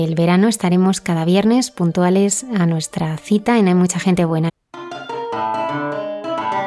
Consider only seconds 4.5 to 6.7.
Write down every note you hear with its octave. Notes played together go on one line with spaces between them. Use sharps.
F4
F5
A#4
A2
E4
D3
G#3
E4
A2
G3